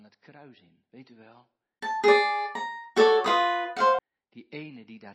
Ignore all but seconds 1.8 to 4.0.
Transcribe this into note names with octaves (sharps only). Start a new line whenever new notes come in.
A5
G#4 D5
A#5
F#4 A4 C#5 D5
F4 B4 D#6
C5 F5 F#5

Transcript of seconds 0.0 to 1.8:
het kruis in. Weet u wel?